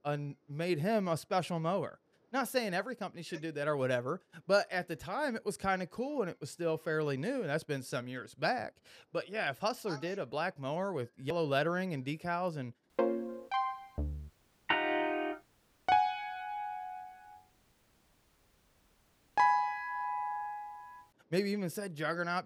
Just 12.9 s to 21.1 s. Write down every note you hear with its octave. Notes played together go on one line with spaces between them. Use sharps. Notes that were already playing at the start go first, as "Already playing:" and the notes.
A#3 C#4 F4 C5
G5 C6
D2
D#4 F4 G4 F#5 A#5
F#5 G#5
G#5 B5